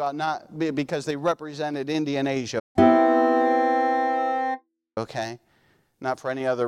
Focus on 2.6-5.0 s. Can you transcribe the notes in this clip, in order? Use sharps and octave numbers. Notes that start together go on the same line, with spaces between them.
B3 C4 E4 G4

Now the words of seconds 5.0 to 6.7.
okay? Not for any other